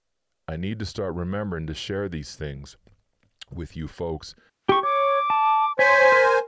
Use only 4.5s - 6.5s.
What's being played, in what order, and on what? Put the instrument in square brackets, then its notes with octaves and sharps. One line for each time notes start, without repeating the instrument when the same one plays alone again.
[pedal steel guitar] G4 C#6
[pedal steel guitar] C#5 [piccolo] D6
[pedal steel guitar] A5
[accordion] C5 G#5 [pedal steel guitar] C#5 [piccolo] B6
[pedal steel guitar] A#4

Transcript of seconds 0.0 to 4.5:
I need to start remembering to share these things with you folks